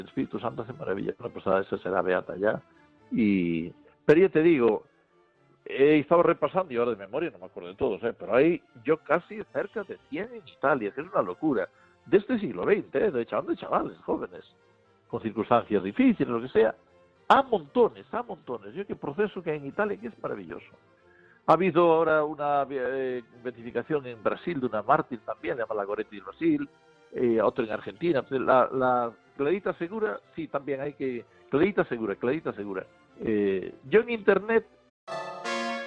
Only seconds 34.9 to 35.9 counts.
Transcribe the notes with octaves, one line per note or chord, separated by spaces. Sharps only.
D#3 F3 F#3 E5 A5
A#3 F4 C#5 B6 D#7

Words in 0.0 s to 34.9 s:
El Espíritu Santo hace maravilla. Una persona esa será beata ya. Y, pero ya te digo, he estado repasando y ahora de memoria no me acuerdo de todos, ¿eh? pero hay yo casi cerca de 100 en Italia, que es una locura. De este siglo XX, ¿eh? de chavales, chavales jóvenes, con circunstancias difíciles, lo que sea. A montones, a montones. Yo que proceso que hay en Italia que es maravilloso. Ha habido ahora una eh, beatificación en Brasil de una mártir también, llama la Goretti de Brasil, eh, otro en Argentina. La, la Clarita Segura, sí, también hay que... Clarita Segura, Clarita Segura. Eh, yo en Internet,